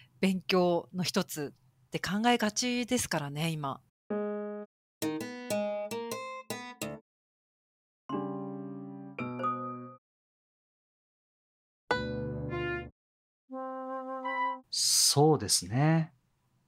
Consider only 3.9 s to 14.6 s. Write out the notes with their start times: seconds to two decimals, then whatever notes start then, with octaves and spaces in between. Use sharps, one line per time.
4.10 G#3
5.02 D#3
5.21 B3
5.50 G#3
5.91 A#3
6.11 C5
6.50 B3
6.82 D2
8.09 C#3 G3 D4 C6
9.19 B2 B4 E6 D7
9.39 C5 D#6
11.91 D2 B2 B4
12.51 F4
13.50 C4
14.24 B5